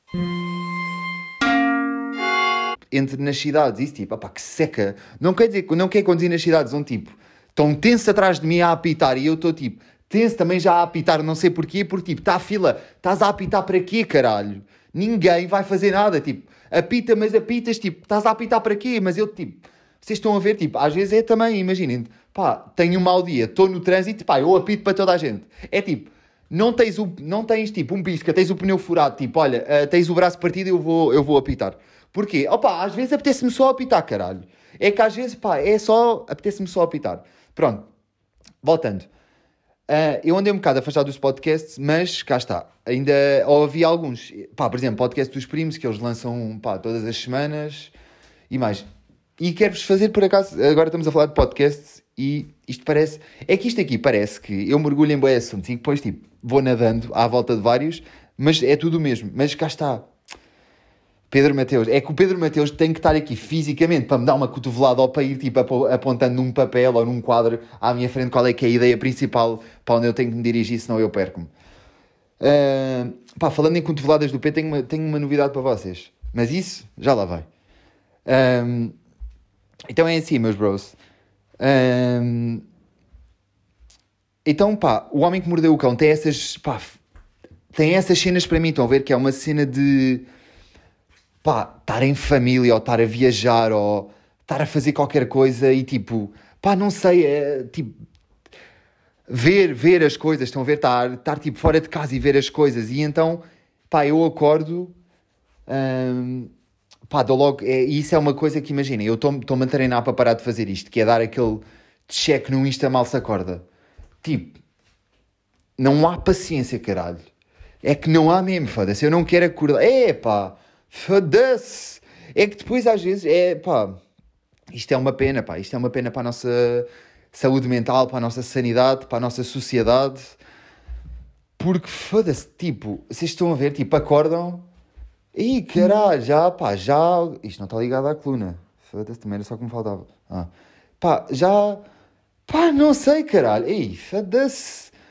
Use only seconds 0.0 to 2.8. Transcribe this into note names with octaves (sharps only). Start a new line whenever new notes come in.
F3 C6
A#3 C#4
F#4 G#4 F5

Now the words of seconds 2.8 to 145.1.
entre nas cidades, isso tipo, opá, que seca. Não quer dizer, não quer conduzir nas cidades, um tipo, estão tenso atrás de mim a apitar e eu estou tipo, tenso também já a apitar, não sei porquê, porque tipo, está a fila, estás a apitar para quê, caralho? Ninguém vai fazer nada, tipo, apita, mas apitas, tipo, estás a apitar para quê? Mas eu tipo vocês estão a ver, tipo, às vezes é também, imaginem, pá, tenho um mau dia, estou no trânsito, pá, eu apito para toda a gente. É tipo, não tens, o, não tens tipo um pisca, tens o pneu furado, tipo, olha, uh, tens o braço partido, eu vou, eu vou apitar. Porquê? Opa, às vezes apetece-me só apitar, caralho. É que às vezes, pá, é só, apetece-me só apitar. Pronto, voltando. Uh, eu andei um bocado afastado dos podcasts, mas cá está. Ainda ouvi alguns. Pá, por exemplo, podcast dos primos, que eles lançam pá, todas as semanas. E mais, e quero-vos fazer, por acaso, agora estamos a falar de podcasts e isto parece. É que isto aqui parece que eu mergulho em boi assuntos e depois, tipo, vou nadando à volta de vários, mas é tudo o mesmo. Mas cá está. Pedro Mateus. É que o Pedro Mateus tem que estar aqui fisicamente para me dar uma cotovelada ou para ir, tipo, apontando num papel ou num quadro à minha frente qual é que é a ideia principal para onde eu tenho que me dirigir, senão eu perco-me. Uh, pá, falando em cotoveladas do P, tenho uma, tenho uma novidade para vocês. Mas isso, já lá vai. Um, então é assim, meus bros. Um... Então, pá, o Homem que Mordeu o Cão tem essas, pá, tem essas cenas para mim, estão a ver? Que é uma cena de, pá, estar em família, ou estar a viajar, ou estar a fazer qualquer coisa e tipo, pá, não sei, é, tipo, ver, ver as coisas, estão a ver, estar, estar tipo fora de casa e ver as coisas, e então, pá, eu acordo, um, pá, dou logo. É, isso é uma coisa que imaginem, eu estou-me a treinar para parar de fazer isto, que é dar aquele check no Insta mal se acorda. Tipo, não há paciência, caralho. É que não há mesmo, foda-se. Eu não quero acordar. É pá, foda-se. É que depois às vezes é pá, isto é uma pena, pá. Isto é uma pena para a nossa saúde mental, para a nossa sanidade, para a nossa sociedade. Porque foda-se, tipo, vocês estão a ver, tipo, acordam Ih, caralho, já, pá, já. Isto não está ligado à coluna. Foda-se, também era só que me faltava. Ah. Pá, já. Pá, não sei, caralho. Ih, foda-se.